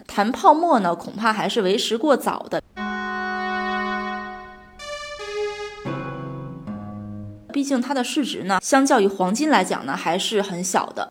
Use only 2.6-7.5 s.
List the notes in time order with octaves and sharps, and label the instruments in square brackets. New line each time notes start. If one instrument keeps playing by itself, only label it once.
[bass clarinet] G#3 [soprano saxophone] F#4
[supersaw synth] D5
G#4
[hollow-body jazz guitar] C#3 E3 F#3 C4 E4 B4
G#2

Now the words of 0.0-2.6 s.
谈泡沫呢，恐怕还是为时过早的。